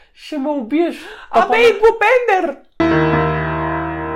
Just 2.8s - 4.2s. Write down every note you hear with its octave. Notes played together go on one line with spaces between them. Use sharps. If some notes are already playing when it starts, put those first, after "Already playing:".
Already playing: D#2 E4
D#3
D#2